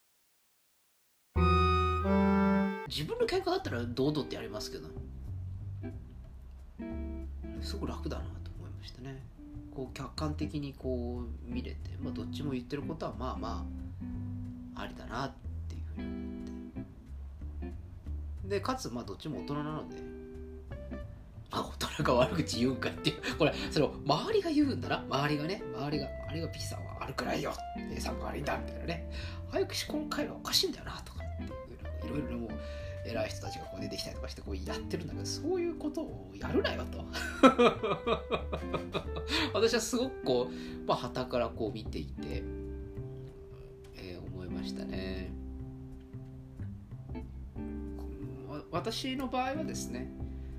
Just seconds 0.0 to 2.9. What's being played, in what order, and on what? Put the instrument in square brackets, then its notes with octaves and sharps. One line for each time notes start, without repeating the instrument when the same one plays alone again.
[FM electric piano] E2 F3 [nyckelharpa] F#4 D#6
[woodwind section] G3 [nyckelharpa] G4 A4